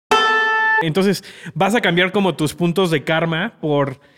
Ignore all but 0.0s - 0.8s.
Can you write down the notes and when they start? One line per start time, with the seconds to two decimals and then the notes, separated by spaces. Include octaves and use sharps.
0.11 A4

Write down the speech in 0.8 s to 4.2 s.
Entonces vas a cambiar como tus puntos de karma por